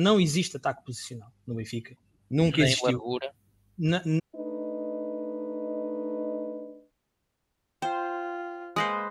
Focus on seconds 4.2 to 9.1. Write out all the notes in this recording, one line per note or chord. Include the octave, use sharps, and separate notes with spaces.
A3 D4 D#4 B4 D#5
F4 C5 G5
G#3 A#3 B4 C5 D#6 A#6 C7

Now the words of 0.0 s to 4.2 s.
não existe ataque posicional no Benfica, nunca Nem existiu. Largura. Na,